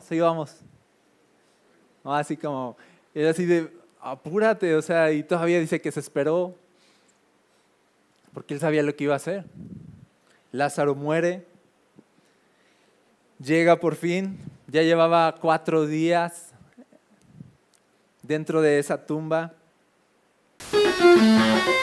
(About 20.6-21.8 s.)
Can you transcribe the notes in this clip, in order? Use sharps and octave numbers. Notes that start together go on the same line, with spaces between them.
G#4
F#4
F4
A3
A2
F#4
C5